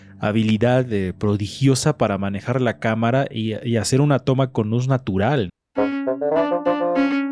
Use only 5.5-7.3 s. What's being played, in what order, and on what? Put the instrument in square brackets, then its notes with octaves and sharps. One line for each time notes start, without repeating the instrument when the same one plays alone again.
[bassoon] G#2 [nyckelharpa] C#4
[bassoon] C3
D3
D#3
[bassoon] E3 [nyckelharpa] D4
[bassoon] F3
[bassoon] F3 [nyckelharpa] D4
[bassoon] F3
[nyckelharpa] C#4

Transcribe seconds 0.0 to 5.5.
habilidad eh, prodigiosa para manejar la cámara y, y hacer una toma con luz natural,